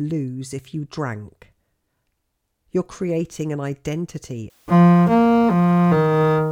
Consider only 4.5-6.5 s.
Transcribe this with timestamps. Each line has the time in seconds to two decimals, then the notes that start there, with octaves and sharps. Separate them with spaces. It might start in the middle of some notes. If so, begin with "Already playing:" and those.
4.69 F3
5.09 A#3
5.51 F3
5.92 D#3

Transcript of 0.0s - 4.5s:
lose if you drank you're creating an identity